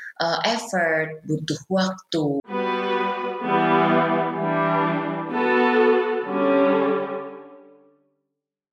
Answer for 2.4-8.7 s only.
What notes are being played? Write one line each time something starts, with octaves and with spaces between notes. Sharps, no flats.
G3 B3 F#4 B4
E3 G3 B3
E3 G3 D4
B3 F#4 A4
D3 G3 C#4